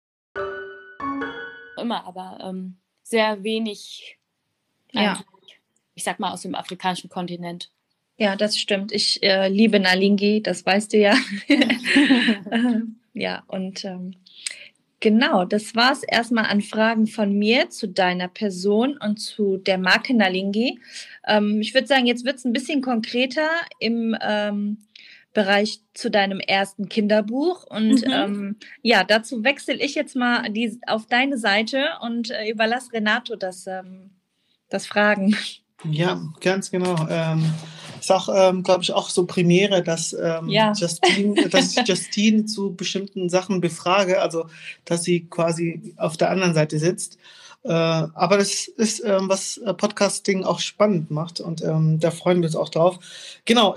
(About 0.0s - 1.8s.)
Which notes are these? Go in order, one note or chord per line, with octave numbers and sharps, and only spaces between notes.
G4 D5 E6 F#6
C#4 C#6 A6
A#4 F#6 G#6